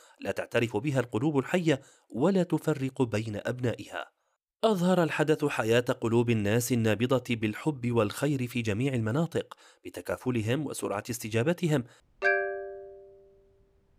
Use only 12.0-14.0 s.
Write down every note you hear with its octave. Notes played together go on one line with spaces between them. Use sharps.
G4 D5 F5 G6 G#6 D7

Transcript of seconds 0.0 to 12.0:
لا تعترف بها القلوب الحية ولا تفرق بين أبنائها. أظهر الحدث حياة قلوب الناس النابضة بالحب والخير في جميع المناطق بتكافلهم وسرعة استجابتهم